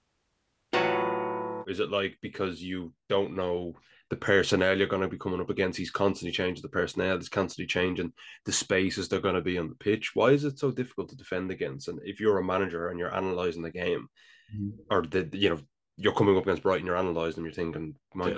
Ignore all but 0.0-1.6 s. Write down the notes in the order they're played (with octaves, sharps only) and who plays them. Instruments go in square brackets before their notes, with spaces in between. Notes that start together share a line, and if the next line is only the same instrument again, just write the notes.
[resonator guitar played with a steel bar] A2 F#3 B4 [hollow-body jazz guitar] F4 F#4 C#5